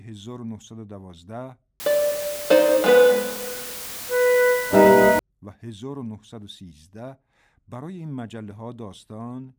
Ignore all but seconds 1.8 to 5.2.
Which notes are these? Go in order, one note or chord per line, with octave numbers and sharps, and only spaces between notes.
D5
D#4 C5 D5
G#3 B3 B4
B4
G3 A#3 D#4 B4 E5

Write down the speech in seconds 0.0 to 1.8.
1912